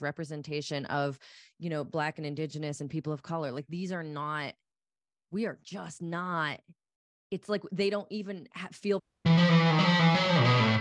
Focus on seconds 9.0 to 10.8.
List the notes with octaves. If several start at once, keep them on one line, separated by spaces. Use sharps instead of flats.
E3
F3
E3
D#3
F#3
F3
E3
F#3
F3
A#2
B2
A2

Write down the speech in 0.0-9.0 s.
representation of, you know, Black and Indigenous and people of color. Like these are not, we are just not, it's like they don't even ha- feel